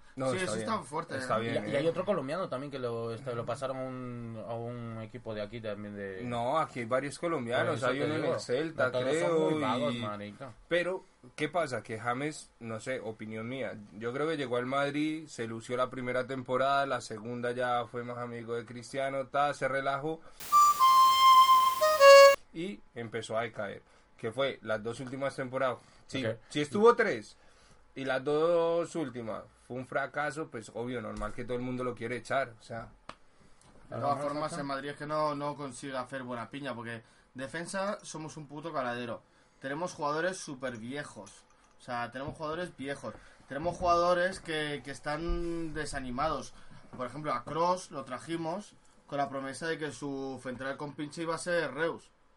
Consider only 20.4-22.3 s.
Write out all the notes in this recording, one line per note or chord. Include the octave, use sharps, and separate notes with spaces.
D6
C6
D#5
C#5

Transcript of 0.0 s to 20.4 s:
No, Sí, está bien. está fuerte, Está ¿eh? bien. y, y ¿eh? hay otro colombiano también que lo, este, lo pasaron a un, a un equipo de aquí también de... No, aquí hay varios colombianos. eso Hay uno en el Celta, no creo. muy vagos, y- marica. Pero, ¿qué pasa? Que James, no sé, opinión mía. Yo creo que llegó al Madrid, se lució la primera temporada, la segunda ya fue más amigo de Cristiano, ta, se relajó